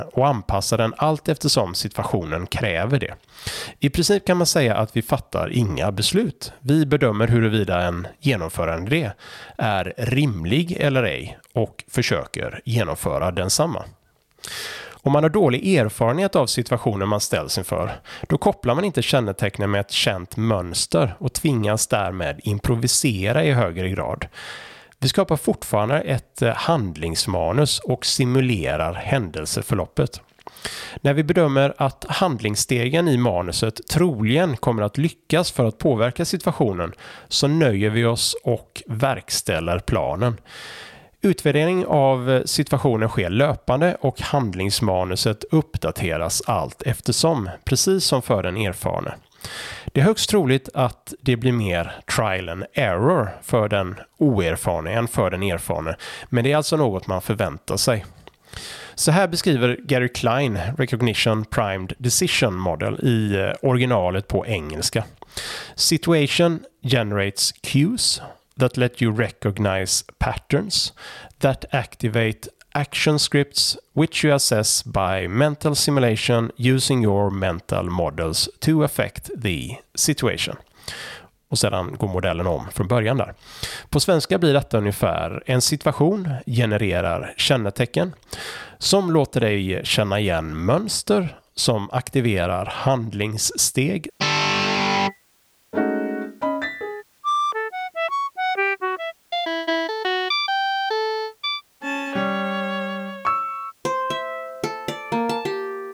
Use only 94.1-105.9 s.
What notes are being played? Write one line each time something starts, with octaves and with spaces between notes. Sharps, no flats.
G3 A4
G#3 A3 C#4 D#4 F#4
C#4 D#5 B5
A6 B6
G#4
D6
A4
F#5
E5
C#6
F#5
G4
F#4
E5
F5
E4
E4
A4
F#4
D6
G5
A4
D6
C#4 A5
G3 C#5
C#6 E6
C5
E5
A4
D5
A#3
A5
G4